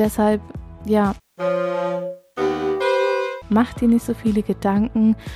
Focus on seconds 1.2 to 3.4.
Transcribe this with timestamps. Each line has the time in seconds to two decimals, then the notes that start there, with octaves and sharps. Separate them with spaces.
1.40 F3 C#5
2.38 D#2 B3 G4
2.81 B4 C5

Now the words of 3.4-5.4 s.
mach dir nicht so viele Gedanken.